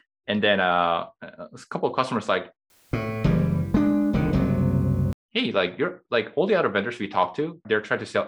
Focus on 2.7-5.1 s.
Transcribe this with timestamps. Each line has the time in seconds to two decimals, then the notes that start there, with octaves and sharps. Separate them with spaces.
2.93 A2
3.24 F#1 E3 G3
3.74 G#3 D4
4.13 E1 C#2 D3 D#3
4.33 F#1 C2 C3 F#3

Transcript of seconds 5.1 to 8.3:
hey, like you're like all the other vendors we talk to, they're trying to sell